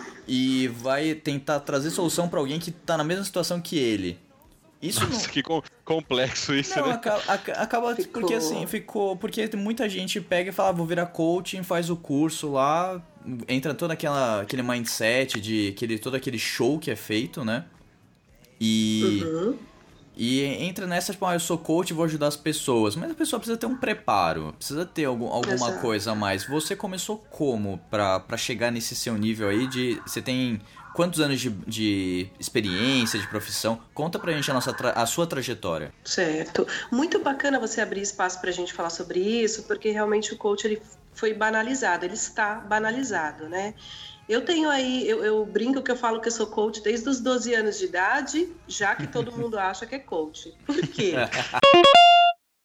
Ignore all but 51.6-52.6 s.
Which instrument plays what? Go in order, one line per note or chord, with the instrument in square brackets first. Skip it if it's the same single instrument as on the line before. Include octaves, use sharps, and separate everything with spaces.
[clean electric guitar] C#5
F4
C#5
F5